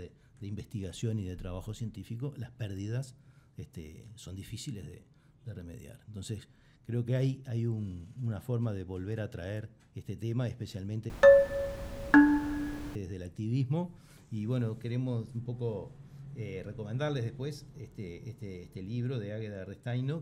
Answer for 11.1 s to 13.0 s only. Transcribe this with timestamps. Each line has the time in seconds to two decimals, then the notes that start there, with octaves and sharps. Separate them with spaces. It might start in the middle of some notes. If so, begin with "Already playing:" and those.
11.23 C#5
12.14 D4